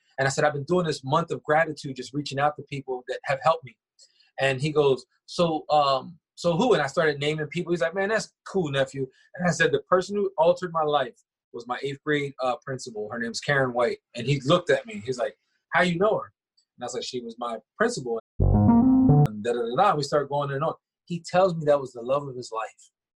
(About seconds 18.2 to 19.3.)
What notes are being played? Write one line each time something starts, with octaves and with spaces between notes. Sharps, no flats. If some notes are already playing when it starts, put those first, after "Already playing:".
F#1
G#2
A#3
C4
D3